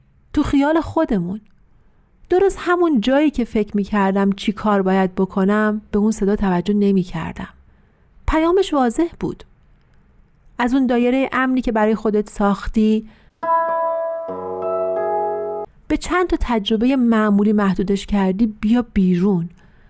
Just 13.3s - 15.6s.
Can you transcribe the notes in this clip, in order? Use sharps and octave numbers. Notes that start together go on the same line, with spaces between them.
E4
D5
F#2
E5
G#4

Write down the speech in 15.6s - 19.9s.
به چند تا تجربه معمولی محدودش کردی بیا بیرون.